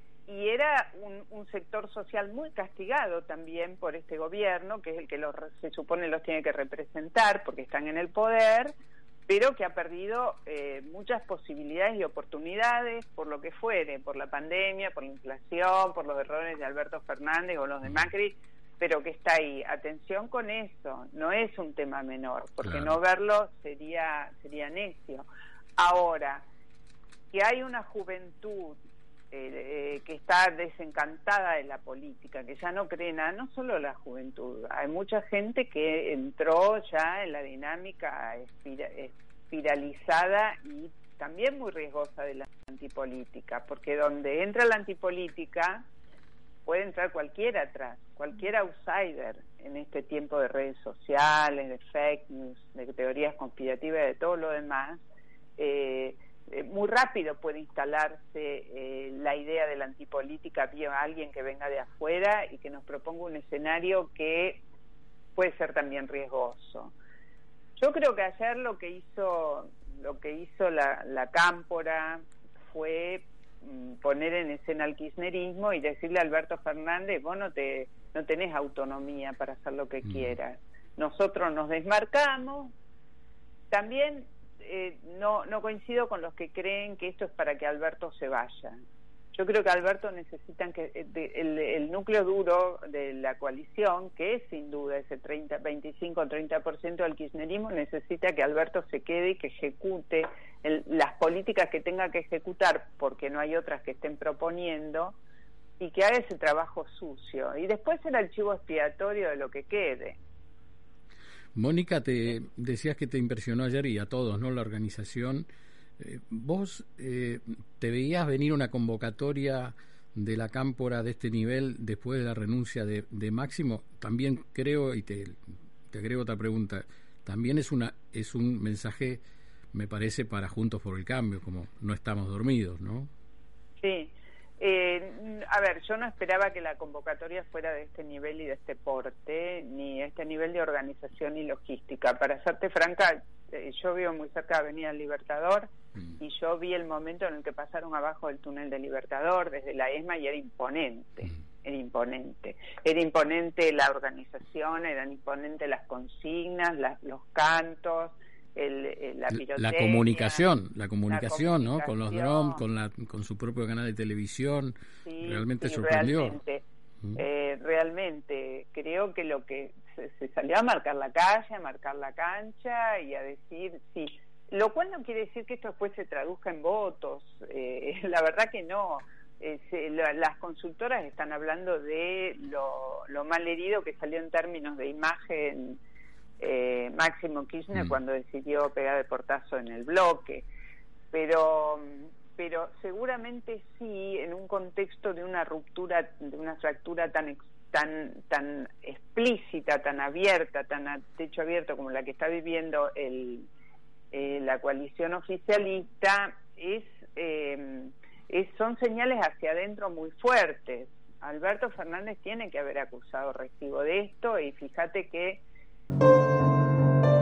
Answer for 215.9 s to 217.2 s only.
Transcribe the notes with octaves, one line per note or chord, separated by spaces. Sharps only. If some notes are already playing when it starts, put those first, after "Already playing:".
Already playing: F#1 F#3
D3 C5
F#1
F#1
D5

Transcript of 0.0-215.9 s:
y era un, sector social muy castigado también por este gobierno, que es el que los, se supone los tiene que representar porque están en el poder, pero que ha perdido eh, muchas posibilidades y oportunidades por lo que fuere, por la pandemia, por la inflación, por los errores de Alberto Fernández o los de Macri, pero que está ahí. Atención con eso, no es un tema menor, porque no verlo sería, sería necio. Ahora, que hay una juventud eh, que está desencantada de la política, que ya no cree nada, no solo la juventud, hay mucha gente que entró ya en la dinámica espiralizada y también muy riesgosa de la antipolítica, porque donde entra la antipolítica puede entrar cualquiera atrás, cualquier outsider en este tiempo de redes sociales, de fake news, de teorías conspirativas, de todo lo demás. Eh, eh, muy rápido puede instalarse eh, la idea de la antipolítica vía alguien que venga de afuera y que nos proponga un escenario que puede ser también riesgoso. Yo creo que ayer lo que hizo lo que hizo la, la cámpora fue mm, poner en escena el kirchnerismo y decirle a Alberto Fernández, vos no, te, no tenés autonomía para hacer lo que mm. quieras. Nosotros nos desmarcamos. También eh, no, no coincido con los que creen que esto es para que Alberto se vaya. Yo creo que Alberto necesitan que eh, el, núcleo duro de la coalición, que es sin duda ese 30, 25 o 30% del kirchnerismo, necesita que Alberto se quede y que ejecute las políticas que tenga que ejecutar, porque no hay otras que estén proponiendo, y que haga ese trabajo sucio. Y después el archivo expiatorio de lo que quede. Mónica, te decías que te impresionó ayer y a todos, ¿no? La organización. Eh, ¿Vos eh, te veías venir una convocatoria de la cámpora de este nivel después de la renuncia de, Máximo? También creo, y te, te agrego otra pregunta, también es, una, es un mensaje, me parece, para Juntos por el Cambio, como no estamos dormidos, ¿no? Sí, eh, a ver, yo no esperaba que la convocatoria fuera de este nivel y de este porte, ni este nivel de organización y logística. Para serte franca, eh, yo vivo muy cerca de Avenida Libertador mm. y yo vi el momento en el que pasaron abajo del túnel de Libertador desde la ESMA y era imponente. Mm. Era imponente. Era imponente la organización, eran imponentes las consignas, los cantos, el, la, la comunicación, la comunicación, ¿no? Con los drones, con, la, con su propio canal de televisión, realmente sorprendió. Realmente, mm. eh, realmente, creo que lo que se, salió a marcar la calle, a marcar la cancha y a decir, sí, lo cual no quiere decir que esto después se traduzca en votos, eh, la verdad que no. Eh, las consultoras están hablando de lo, lo mal herido que salió en términos de imagen eh, Máximo Kirchner mm. cuando decidió pegar el portazo en el bloque. Pero, pero seguramente sí, en un contexto de una ruptura, de una fractura tan tan tan explícita, tan abierta, tan a techo abierto como la que está viviendo el, eh, la coalición oficialista, es, eh, es, son señales hacia adentro muy fuertes. Alberto Fernández tiene que haber acusado recibo de esto y fíjate que